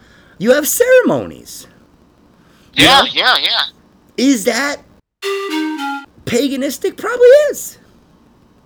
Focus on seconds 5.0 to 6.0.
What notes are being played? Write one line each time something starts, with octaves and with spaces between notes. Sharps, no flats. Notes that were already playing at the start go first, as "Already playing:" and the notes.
G4
D#4
C#4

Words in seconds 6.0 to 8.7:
paganistic? Probably is.